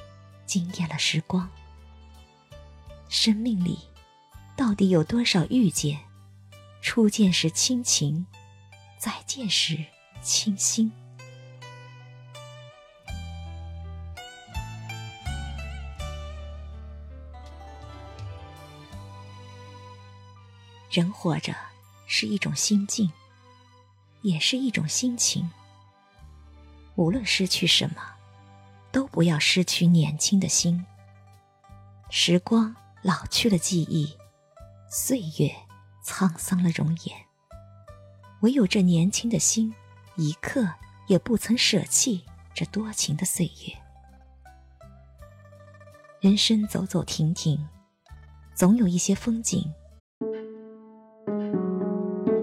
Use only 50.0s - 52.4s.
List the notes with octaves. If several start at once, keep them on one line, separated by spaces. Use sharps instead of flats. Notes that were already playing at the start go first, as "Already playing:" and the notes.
A3
G#3
F#3
G#3
A3